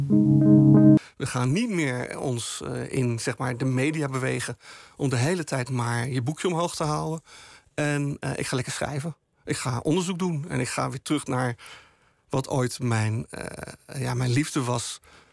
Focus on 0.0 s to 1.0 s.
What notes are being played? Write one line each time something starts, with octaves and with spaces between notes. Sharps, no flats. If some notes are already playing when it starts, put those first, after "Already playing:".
Already playing: C#3
G#3 D#4
C#3
G#3 D#4
C#3
G#3 D#4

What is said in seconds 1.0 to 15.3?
We gaan niet meer ons eh, in zeg maar, de media bewegen. om de hele tijd maar je boekje omhoog te houden. En eh, ik ga lekker schrijven. Ik ga onderzoek doen. En ik ga weer terug naar wat ooit mijn, eh, ja, mijn liefde was.